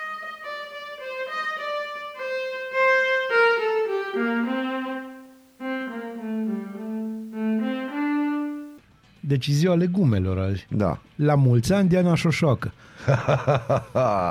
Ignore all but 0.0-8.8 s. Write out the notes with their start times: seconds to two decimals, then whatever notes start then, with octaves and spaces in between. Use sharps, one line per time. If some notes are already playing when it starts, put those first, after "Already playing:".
Already playing: D#5
0.43 D5
0.72 D5
1.01 C5
1.29 D#5
1.58 D5
2.16 C5
2.73 C5
3.30 A#4
3.59 A4
3.88 G4
4.17 A#3
4.46 C4
5.60 C4
5.90 A#3
6.18 A3
6.47 G3
6.75 A3
7.33 A3
7.62 C4
7.90 D4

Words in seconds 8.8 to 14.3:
Deci ziua legumelor azi. Da. La mulți ani, Diana Șoșoacă.